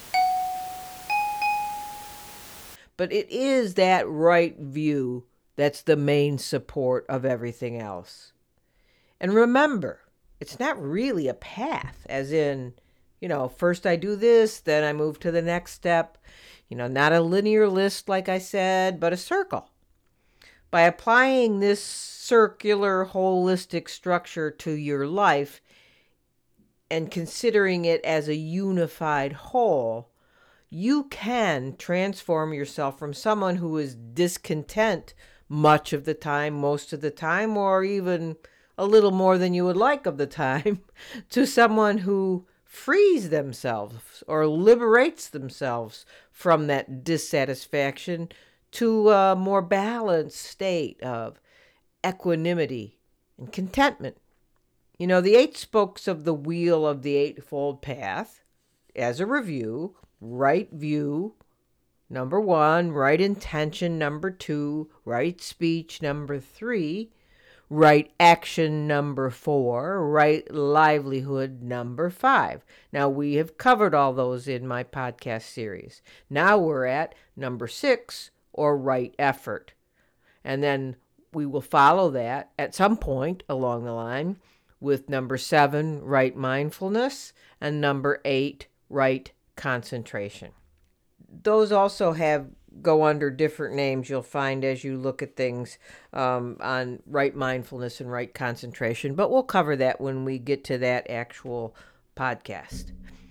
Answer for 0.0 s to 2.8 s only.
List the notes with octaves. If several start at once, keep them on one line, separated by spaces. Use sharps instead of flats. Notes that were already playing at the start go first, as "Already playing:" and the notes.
F#5
G#5
G#5